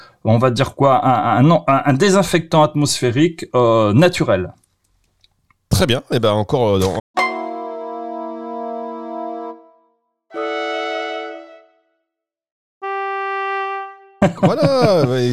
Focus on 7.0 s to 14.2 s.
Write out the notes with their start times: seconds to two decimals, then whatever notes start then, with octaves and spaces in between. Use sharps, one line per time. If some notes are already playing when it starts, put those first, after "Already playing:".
7.17 A#3 E4 F#4 C6
10.34 E4 A4 D5 E5 F#5 D#6
12.83 G4